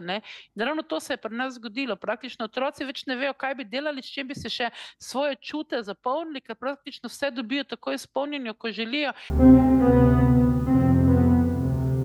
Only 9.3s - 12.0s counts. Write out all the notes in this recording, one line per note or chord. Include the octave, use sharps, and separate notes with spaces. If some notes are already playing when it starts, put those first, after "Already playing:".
Already playing: D2 C3
C4
D2 C3 B3
F2 C3 C4
B3
D2 C3